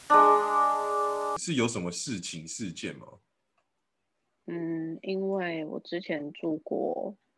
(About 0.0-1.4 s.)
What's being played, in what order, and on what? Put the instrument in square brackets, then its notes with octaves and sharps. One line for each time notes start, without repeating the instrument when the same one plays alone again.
[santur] G#3 D4